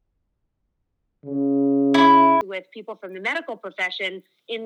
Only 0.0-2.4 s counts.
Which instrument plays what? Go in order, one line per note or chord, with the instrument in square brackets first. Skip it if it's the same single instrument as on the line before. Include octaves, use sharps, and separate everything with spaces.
[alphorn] C#3
[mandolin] E4